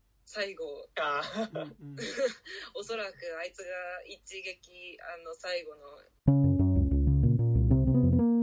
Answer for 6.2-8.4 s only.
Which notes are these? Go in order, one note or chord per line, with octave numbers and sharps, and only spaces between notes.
C#3 C#4
F#2
F#2
C#2
C#2
C#3
A#2
A#2
C2
C3 C4
C3
B3
F2
B3
A#3